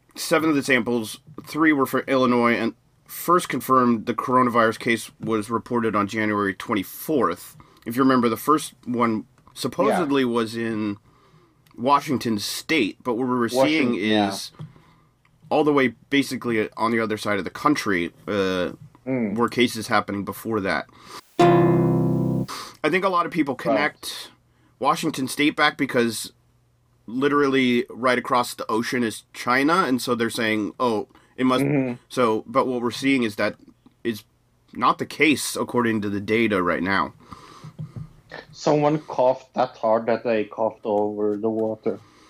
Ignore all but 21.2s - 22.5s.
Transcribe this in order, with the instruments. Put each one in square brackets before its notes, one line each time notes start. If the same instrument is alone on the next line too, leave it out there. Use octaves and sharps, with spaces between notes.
[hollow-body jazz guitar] C2 E3 F4